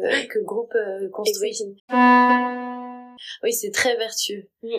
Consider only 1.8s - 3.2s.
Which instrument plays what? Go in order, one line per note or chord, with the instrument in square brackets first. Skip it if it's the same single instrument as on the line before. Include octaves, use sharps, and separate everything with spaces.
[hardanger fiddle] B3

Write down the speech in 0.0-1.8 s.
que le groupe construit.